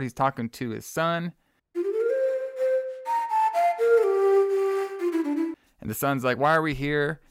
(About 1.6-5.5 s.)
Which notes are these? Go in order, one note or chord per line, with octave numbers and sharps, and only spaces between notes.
F4
G4
A4
A#4
C5
C5
A#5
A5
F5
A#4
A4
G4
G4
F4
E4
D4
E4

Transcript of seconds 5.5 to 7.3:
And the son's like, Why are we here?